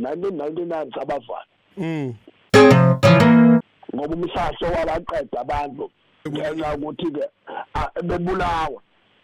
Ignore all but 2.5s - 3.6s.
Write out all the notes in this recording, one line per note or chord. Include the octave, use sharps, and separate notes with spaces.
C4 G#4 C#5
C3 F3
C#3 E3 F3
E3 A#3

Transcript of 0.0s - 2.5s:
1999 sabavala mm.